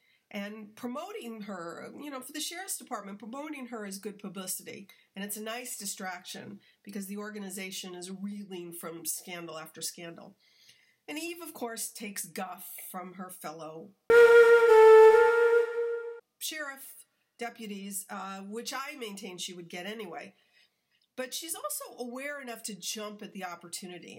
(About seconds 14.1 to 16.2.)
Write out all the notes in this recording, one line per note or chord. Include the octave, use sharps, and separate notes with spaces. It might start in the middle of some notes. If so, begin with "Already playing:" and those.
Already playing: A#4
A4
A#4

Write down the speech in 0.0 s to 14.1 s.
and promoting her, you know, for the sheriff's department, promoting her is good publicity. And it's a nice distraction because the organization is reeling from scandal after scandal. And Eve, of course, takes guff from her fellow